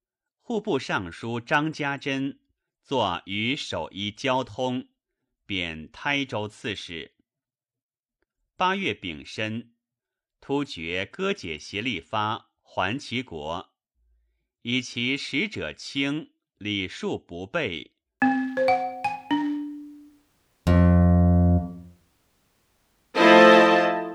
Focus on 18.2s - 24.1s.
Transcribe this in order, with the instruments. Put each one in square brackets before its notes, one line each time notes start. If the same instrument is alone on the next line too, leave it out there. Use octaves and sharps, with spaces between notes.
[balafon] C4
C5
F#5
G#5
D4
[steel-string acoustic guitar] F2
[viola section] F3 A3 E4 C5 D#5 A5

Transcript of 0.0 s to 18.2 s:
户部尚书张家珍作与守一交通，贬台州刺史。八月丙申，突厥割解协力发还其国，以其使者轻，礼数不备，